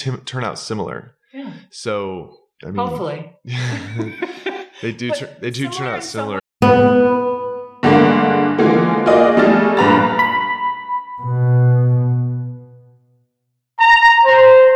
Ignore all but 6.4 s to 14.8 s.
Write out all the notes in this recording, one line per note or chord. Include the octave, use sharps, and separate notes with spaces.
B3
G2 D3 G#3 A#3
D3 E3 F3 G#3 A#3
A#3 F4 F#4 G#4 D5 D#5
G3 A3 G#4 A4 F6 A6
G2 A#2 B4 A#5 B5 A6
B5
B2
A#5
C5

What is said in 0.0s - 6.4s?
tim- turn out similar. Yeah. So I mean, Hopefully. they do. Tur- they do turn out similar.